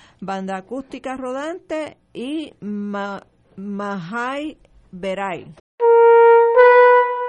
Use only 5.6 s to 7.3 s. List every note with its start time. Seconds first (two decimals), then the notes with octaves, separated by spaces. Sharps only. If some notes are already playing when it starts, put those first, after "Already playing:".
5.82 A#4
6.56 B4